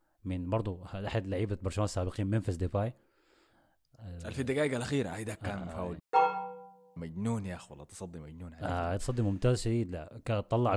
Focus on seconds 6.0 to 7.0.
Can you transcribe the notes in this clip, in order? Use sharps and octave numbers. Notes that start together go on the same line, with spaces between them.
B4 G5 A#5 B5 D6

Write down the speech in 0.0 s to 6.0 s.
من برضو أحد لعيبة برشلونة السابقين منفس ديباي في الدقائق الأخيرة هيدا كان آه، فاول آه.